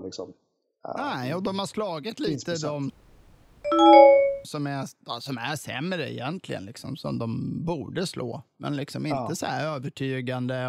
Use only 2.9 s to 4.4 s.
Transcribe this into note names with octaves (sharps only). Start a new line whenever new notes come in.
D5
E4
G#5
D5
C#5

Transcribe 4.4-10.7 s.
som är, som är sämre egentligen, liksom, som de borde slå. Men liksom inte ja. så här övertygande